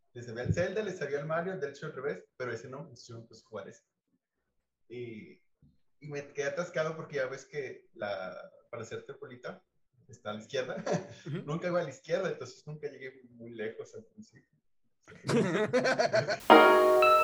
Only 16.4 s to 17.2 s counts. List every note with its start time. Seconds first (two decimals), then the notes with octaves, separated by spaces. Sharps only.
16.50 D#4 F#4 G#4 A#4
17.02 E6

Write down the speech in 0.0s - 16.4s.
Le sabía el Zelda, le sabía el Mario, de hecho al revés, pero ese no, entonces yo pues jugar ese. Y, y me quedé atascado porque ya ves que la, para hacerte bolita está a la izquierda. Nunca iba a la izquierda, entonces nunca llegué muy lejos al principio.